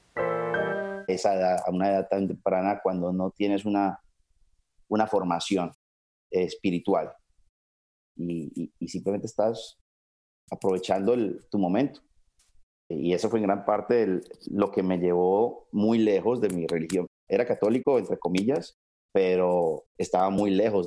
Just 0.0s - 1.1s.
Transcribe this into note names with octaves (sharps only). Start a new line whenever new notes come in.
A#2 E3 A4 C5 E6 B6
G3 D#5 G6